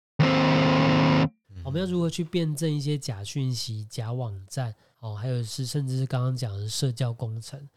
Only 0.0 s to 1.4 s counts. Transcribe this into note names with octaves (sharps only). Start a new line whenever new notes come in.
D#2 C4